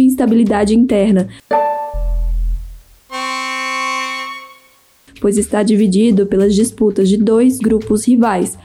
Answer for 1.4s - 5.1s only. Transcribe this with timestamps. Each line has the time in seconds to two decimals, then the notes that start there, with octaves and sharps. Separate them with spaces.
1.51 D5 A5
1.94 E1
3.12 C4 C#6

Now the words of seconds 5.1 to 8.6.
pois está dividido pelas disputas de dois grupos rivais,